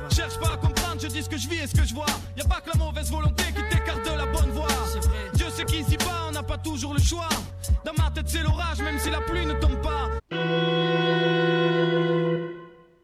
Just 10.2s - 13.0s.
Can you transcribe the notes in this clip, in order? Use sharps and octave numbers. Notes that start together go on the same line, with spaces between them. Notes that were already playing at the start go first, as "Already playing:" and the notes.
E3 F4 F#4 B4